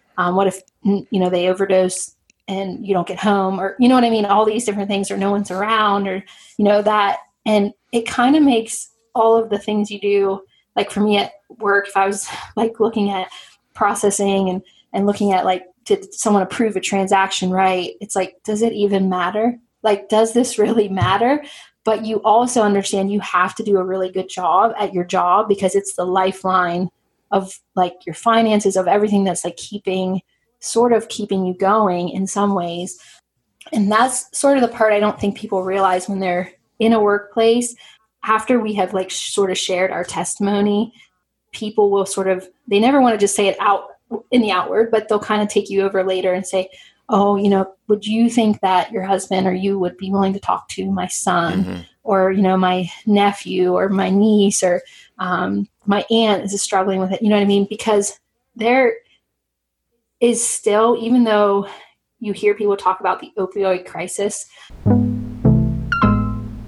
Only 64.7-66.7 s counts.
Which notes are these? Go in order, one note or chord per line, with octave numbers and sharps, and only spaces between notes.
G#2 G#3 B3
C2 C3 E3 A3
F6
A1 A2 G#3 B3 C6 E6